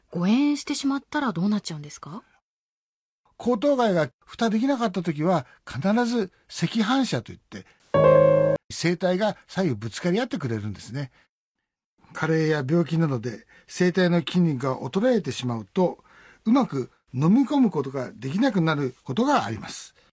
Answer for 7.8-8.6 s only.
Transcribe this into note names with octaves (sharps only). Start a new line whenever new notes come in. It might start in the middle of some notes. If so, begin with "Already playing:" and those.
G#1 G#2 D#3 C#5
C5
C#5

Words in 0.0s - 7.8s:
誤嚥してしまったらどうなっちゃうんですか？口頭外が蓋できなかった時は、必ず赤反射といって、